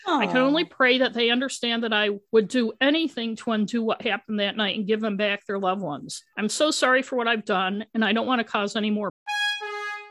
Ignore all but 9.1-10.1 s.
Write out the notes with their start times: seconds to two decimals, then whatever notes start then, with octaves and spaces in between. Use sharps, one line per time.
9.28 G#5
9.62 G#4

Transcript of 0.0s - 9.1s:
Aww. I can only pray that they understand that I would do anything to undo what happened that night and give them back their loved ones. I'm so sorry for what I've done, and I don't want to cause any more